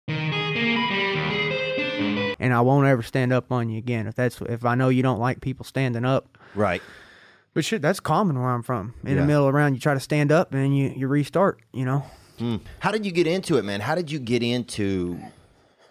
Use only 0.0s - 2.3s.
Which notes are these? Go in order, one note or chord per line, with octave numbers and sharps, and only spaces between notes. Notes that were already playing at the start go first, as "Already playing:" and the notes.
D#3
G#4
A#3
B5
G3
D#2
G#4
C5
D4
G#2
B4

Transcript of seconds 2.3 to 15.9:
And I won't ever stand up on you again if that's if I know you don't like people standing up. Right. But shit, that's common where I'm from. In Yeah. the middle of the round, you try to stand up and you, you restart, you know. How did you get into it, man? How did you get into?